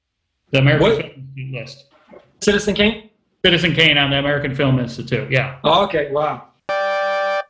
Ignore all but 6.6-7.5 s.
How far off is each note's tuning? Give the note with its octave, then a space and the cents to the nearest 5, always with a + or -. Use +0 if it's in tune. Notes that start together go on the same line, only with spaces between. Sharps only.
D5 +0 G5 +0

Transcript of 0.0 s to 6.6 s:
the American? List. Citizen Kane? Citizen Kane on the American Film Institute. Yeah, Oh, okay, wow.